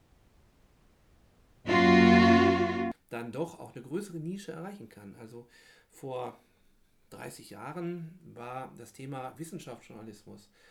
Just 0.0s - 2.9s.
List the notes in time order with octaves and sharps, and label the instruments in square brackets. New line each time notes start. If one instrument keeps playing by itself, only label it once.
[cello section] F#2 A#3 F4 F#4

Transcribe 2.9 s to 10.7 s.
dann doch auch eine größere Nische erreichen kann. Also vor 30 Jahren war das Thema Wissenschaftsjournalismus